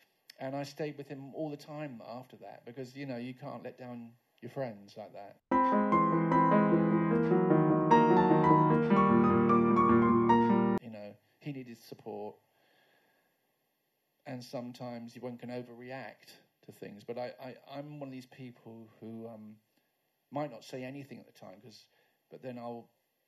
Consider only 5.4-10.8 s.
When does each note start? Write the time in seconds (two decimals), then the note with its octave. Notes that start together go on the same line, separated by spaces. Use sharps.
5.51 C4 B5
5.72 G#3
5.92 E3 C6
6.12 E3
6.31 C4 B5
6.51 G#3
6.72 E3
6.91 E3
7.11 A#3
7.31 F#3
7.50 D#3
7.70 D#3
7.91 A#3 A#5
8.10 F#3
8.17 A5
8.30 D#3
8.44 B5
8.50 D#3
8.70 A#3
8.90 G3
8.96 C#6
9.10 A#2
9.24 D#6
9.30 A#2
9.49 A#3 D6
9.70 G3
9.76 C#6
9.89 A#2
10.02 C6
10.09 A#2
10.29 A#3 A#5
10.49 G3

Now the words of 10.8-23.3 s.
You know he needed support, and sometimes one can overreact to things. But I, I am one of these people who um, might not say anything at the time because, but then I'll